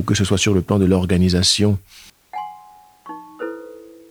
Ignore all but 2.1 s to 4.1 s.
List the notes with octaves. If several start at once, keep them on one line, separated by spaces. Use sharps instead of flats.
F#5 G#5 C6
D#4 C#6
E4 A4 B4 C5 D#6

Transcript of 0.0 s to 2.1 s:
que ce soit sur le plan de l'organisation